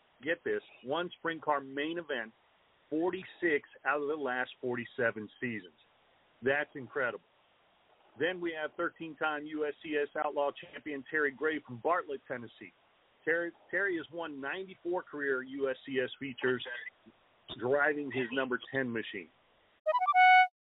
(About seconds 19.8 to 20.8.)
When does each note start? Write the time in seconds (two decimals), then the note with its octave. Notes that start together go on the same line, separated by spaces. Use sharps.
19.86 D#5
19.93 B5
20.00 F#5
20.07 D6
20.14 F#5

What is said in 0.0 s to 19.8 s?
Get this, one sprint car main event 46 out of the last 47 seasons. That's incredible. Then we have 13-time USCS Outlaw champion Terry Gray from Bartlett, Tennessee. Terry, Terry has won 94 career USCS features, driving his number 10 machine.